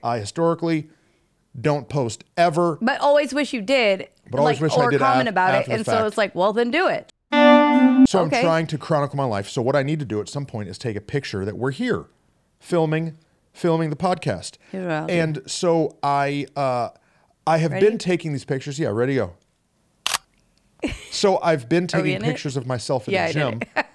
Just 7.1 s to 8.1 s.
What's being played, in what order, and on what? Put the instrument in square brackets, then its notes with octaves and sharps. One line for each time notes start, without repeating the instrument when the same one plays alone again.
[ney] B3 [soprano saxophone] D4
[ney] C4